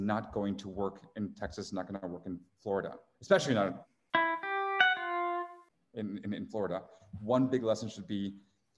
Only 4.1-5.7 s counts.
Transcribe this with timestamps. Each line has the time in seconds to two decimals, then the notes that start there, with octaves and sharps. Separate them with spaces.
4.15 E4
4.43 G4
4.80 F#5
4.97 F4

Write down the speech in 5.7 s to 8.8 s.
in, in, in, Florida. One big lesson should be